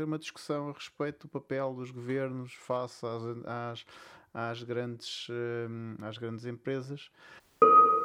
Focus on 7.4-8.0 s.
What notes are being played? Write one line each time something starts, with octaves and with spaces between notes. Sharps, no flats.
A4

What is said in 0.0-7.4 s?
uma discussão a respeito do papel dos governos face às, às, às grandes, hum, às grandes empresas.